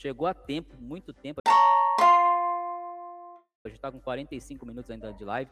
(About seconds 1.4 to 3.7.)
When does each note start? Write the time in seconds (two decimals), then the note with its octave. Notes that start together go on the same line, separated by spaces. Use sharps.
1.46 C#5 A5 A#5
1.98 F4 C6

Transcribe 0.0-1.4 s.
Chegou a tempo, muito tempo.